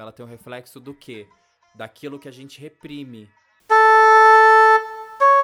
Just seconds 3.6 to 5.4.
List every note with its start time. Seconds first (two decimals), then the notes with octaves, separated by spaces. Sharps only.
3.70 A4
5.21 C#5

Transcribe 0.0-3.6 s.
Ela tem um reflexo do quê? Daquilo que a gente reprime,